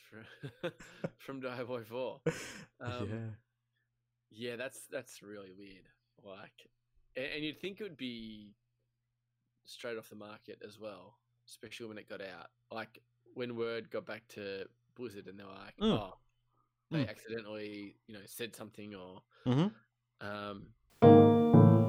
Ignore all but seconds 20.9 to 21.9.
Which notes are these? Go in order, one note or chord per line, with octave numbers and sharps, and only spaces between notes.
G#2 D#3 A#3
A2 E3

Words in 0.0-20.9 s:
from from Diablo Four. Um, yeah. Yeah, that's that's really weird. Like, and, and you'd think it would be straight off the market as well, especially when it got out. Like when word got back to Blizzard and they were like, Mm. "Oh, they Mm. accidentally, you know, said something," or Mhm. um,